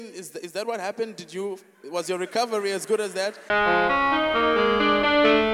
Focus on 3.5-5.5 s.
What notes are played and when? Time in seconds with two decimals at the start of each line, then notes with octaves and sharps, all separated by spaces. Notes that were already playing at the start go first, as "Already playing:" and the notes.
Already playing: G#3
3.66 F3
3.89 C#4
4.12 D#4
4.33 A#3
4.56 G#3
4.78 D4
5.01 D4
5.24 A3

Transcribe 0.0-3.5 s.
Is, th- is that what happened? Did you, was your recovery as good as that?